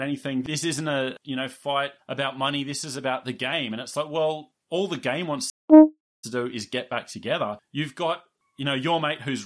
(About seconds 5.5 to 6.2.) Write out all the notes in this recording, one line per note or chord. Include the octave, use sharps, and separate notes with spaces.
D#4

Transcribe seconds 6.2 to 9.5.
to do is get back together. You've got, you know, your mate who's